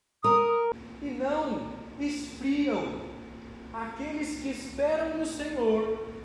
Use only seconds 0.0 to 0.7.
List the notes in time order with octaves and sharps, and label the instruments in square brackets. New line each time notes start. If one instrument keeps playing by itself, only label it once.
[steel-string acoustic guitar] A#4 [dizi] D#6